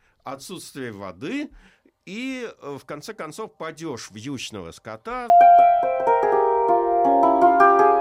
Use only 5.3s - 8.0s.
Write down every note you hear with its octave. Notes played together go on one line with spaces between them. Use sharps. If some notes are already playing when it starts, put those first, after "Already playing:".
Already playing: F5
G5
E5
C5
C5
A#4
G#4
G4
F4
C#4
E4
F4
G4
G#4